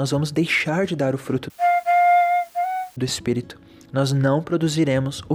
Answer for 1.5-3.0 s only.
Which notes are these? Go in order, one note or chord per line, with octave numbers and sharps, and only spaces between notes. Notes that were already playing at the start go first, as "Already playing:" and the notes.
F5
F5
F5
F#5